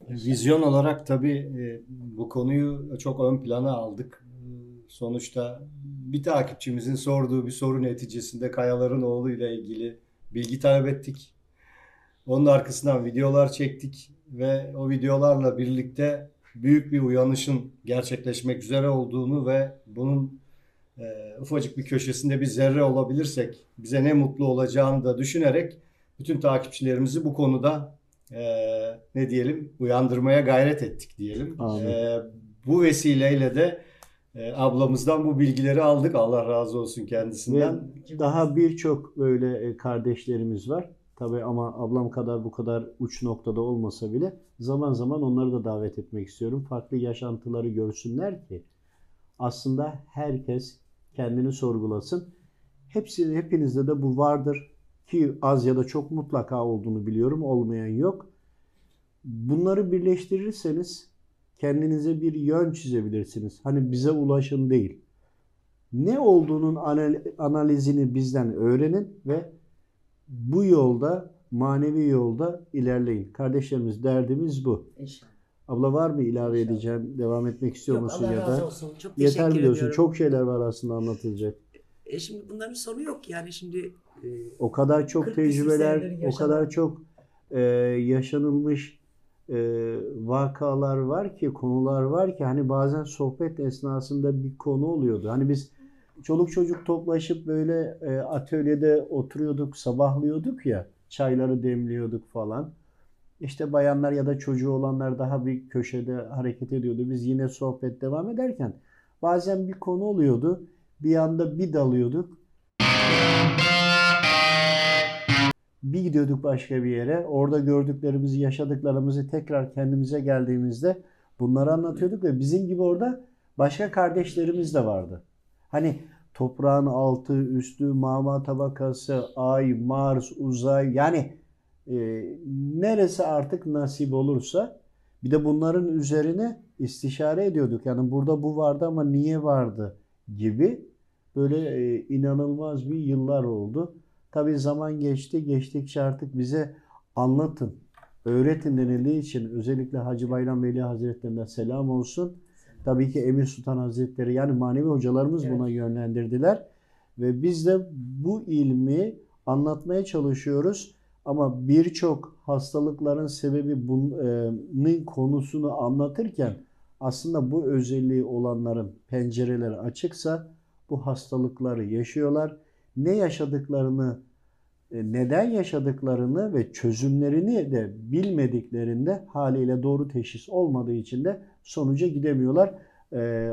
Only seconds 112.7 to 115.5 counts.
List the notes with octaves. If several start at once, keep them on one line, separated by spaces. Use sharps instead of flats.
C3 G#3
C#3 E3
C5 F5
D#5 G5
C#3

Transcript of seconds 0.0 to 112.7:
Vizyon olarak tabii e, bu konuyu çok ön plana aldık. E, Sonuçta bir takipçimizin sorduğu bir soru neticesinde Kayaların oğlu ile ilgili bilgi talep ettik. Onun arkasından videolar çektik ve o videolarla birlikte büyük bir uyanışın gerçekleşmek üzere olduğunu ve bunun e, ufacık bir köşesinde bir zerre olabilirsek bize ne mutlu olacağını da düşünerek bütün takipçilerimizi bu konuda e, ne diyelim uyandırmaya gayret ettik diyelim. Amin. E, bu vesileyle de e, ablamızdan bu bilgileri aldık. Allah razı olsun Ve kendisinden. daha birçok böyle e, kardeşlerimiz var. Tabii ama ablam kadar bu kadar uç noktada olmasa bile zaman zaman onları da davet etmek istiyorum. Farklı yaşantıları görsünler ki aslında herkes kendini sorgulasın. Hepsi hepinizde de bu vardır ki az ya da çok mutlaka olduğunu biliyorum. Olmayan yok. Bunları birleştirirseniz kendinize bir yön çizebilirsiniz. Hani bize ulaşın değil. Ne olduğunun anal- analizini bizden öğrenin ve bu yolda, manevi yolda ilerleyin. Kardeşlerimiz derdimiz bu. İnşallah. Abla var mı ilave İnşallah. edeceğim, devam etmek istiyor Yok, musun Allah ya da? olsun. Çok Yeter biliyorsun. ediyorum. Çok şeyler var aslında anlatılacak. E şimdi bunların sonu yok yani şimdi e, O kadar çok 40 küsur tecrübeler, o kadar çok e, yaşanılmış e, vakalar var ki, konular var ki hani bazen sohbet esnasında bir konu oluyordu. Hani biz çoluk çocuk toplaşıp böyle e, atölyede oturuyorduk, sabahlıyorduk ya, çayları demliyorduk falan. İşte bayanlar ya da çocuğu olanlar daha bir köşede hareket ediyordu. Biz yine sohbet devam ederken bazen bir konu oluyordu. Bir anda bir dalıyorduk.